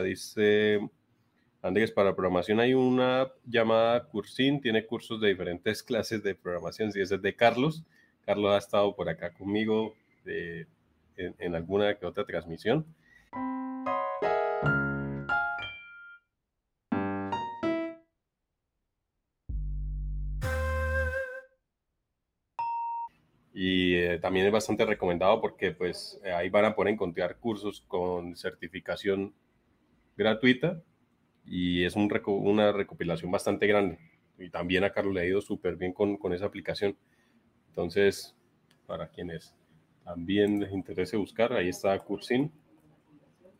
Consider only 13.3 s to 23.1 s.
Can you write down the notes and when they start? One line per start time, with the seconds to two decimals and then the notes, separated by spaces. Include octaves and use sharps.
13.33 C4 B5
13.86 C#5 D#5 F#5 B5 C6 D#6
14.22 G#4 A#4 D#5 E5 F#5 G#5
14.62 C#2 C#3 F6
15.29 F5 G#5 F6
15.59 D7 G7
16.92 G2
17.32 A#5
17.63 E4
19.49 G1
20.43 D#2 C5
22.59 A#5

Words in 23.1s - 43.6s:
Y eh, también es bastante recomendado porque pues ahí van a poder encontrar cursos con certificación gratuita y es un una recopilación bastante grande. Y también a Carlos le ha ido súper bien con, con, esa aplicación. Entonces para quienes también les interese buscar ahí está Cursin